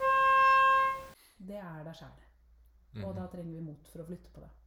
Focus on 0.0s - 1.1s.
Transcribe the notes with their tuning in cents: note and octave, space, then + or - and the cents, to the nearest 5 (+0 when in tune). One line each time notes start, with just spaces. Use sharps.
C5 +35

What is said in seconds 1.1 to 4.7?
det er deg sjæl. Og da trenger vi mot for å flytte på det.